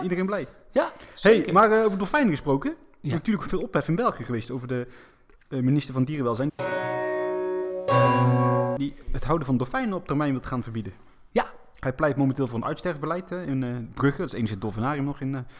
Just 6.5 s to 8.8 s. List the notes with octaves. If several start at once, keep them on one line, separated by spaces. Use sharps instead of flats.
F#3 D#4
B2 C4 C#5